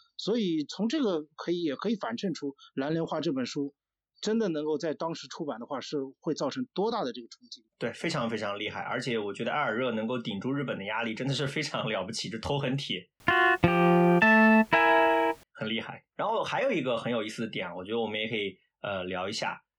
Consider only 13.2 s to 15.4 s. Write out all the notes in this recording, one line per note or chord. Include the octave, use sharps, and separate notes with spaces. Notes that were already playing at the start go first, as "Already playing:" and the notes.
F4 F#4
F3 G4
A3 E5 A5
E4 A#4 E5 G#5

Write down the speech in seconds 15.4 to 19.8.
很厉害。然后还有一个很有意思的点，我觉得我们也可以呃聊一下，